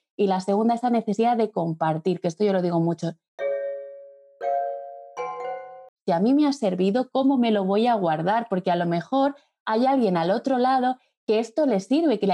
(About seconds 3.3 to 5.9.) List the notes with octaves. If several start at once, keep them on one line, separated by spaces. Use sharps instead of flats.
G#4 C#5 E5
A#4 C#5 F5 G5
B4 F#5 G#5 C6
C5 F#5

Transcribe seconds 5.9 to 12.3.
Si a mí me ha servido, ¿cómo me lo voy a guardar? Porque a lo mejor hay alguien al otro lado que esto le sirve, que le